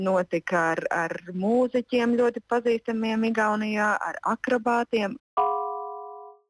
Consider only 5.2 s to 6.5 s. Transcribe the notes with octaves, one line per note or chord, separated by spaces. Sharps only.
G#4 F5 F#5 B5 C6 D6